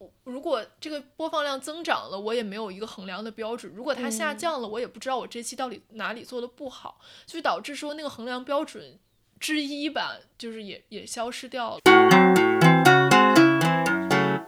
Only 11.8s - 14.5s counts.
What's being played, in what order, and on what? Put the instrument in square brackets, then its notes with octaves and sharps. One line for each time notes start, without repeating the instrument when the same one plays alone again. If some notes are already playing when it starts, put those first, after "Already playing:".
[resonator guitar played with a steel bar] A2 F#4
F#3 C4
A2
E3 C4
C#3 F#4
G#3 C4 F#4
C#3 E4
E3 C4
F#2
C#3 F#3 A3